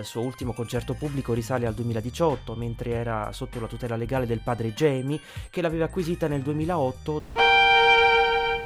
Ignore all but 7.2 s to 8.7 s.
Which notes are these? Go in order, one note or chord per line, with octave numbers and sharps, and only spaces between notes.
A#4 G5